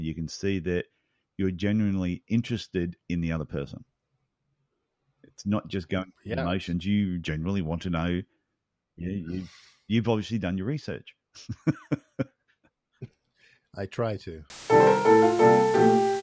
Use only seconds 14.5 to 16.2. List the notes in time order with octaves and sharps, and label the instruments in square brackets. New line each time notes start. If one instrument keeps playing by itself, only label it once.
[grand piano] C3 D#3 G3 A4
C5
A#4
A2 A3 A4
F4
C3 G3 A#3 A4
A#2 F3 A3 G4